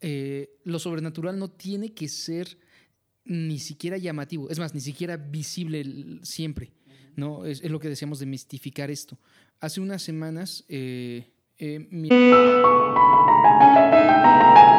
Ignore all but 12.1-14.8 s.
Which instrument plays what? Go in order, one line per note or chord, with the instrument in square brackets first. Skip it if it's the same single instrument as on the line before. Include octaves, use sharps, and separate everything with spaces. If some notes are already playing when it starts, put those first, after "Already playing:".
Already playing: [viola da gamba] B3
[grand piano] E6
C#6
B5
B5
A#5
G#5
[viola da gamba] C#4 [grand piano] G#5
[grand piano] E5
[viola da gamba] D#4 [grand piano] E5
[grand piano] G5
[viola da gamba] B3 [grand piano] A#5
[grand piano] A#5
G#5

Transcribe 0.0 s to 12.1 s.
Eh, lo sobrenatural no tiene que ser ni siquiera llamativo, es más, ni siquiera visible siempre. ¿no? Es, lo que decíamos de mistificar esto. Hace unas semanas eh, eh, mi